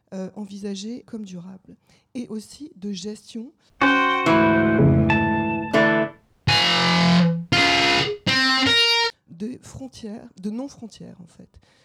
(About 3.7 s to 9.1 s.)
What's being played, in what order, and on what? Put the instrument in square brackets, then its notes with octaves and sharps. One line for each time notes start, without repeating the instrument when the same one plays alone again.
[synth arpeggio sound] C#4 [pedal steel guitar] F#4 C5 [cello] G5
[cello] D2 G#2 [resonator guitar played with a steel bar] E3
[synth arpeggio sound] F2 C#3
[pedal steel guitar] A5
[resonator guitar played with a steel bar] D3 E3 A3
[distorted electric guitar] F3 G#5
F4 G#4
C4
A#4